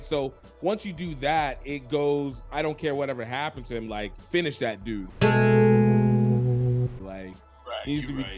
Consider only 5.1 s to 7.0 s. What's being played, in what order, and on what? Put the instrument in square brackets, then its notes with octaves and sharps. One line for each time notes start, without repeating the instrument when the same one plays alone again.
[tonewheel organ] B2 [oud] G#3 A3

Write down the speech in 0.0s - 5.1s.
So once you do that it goes i don't care whatever happened to him like finish that dude.